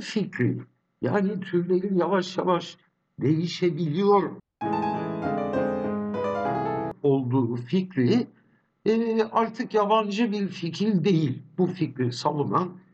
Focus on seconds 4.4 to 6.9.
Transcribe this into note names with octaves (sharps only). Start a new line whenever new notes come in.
A2 E3 G#3 G#5
A5
G#5
A2 E3 G#3
F2 D3 G#3 F5
D5
F2 D3 G#3 C5
G#2 G#3
G#2 G#3 B4
D5
F5
C2 C3 E3 A3 G#4
G#4
A4
E3 A3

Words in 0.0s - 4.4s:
fikri, yani türlerin yavaş yavaş değişebiliyor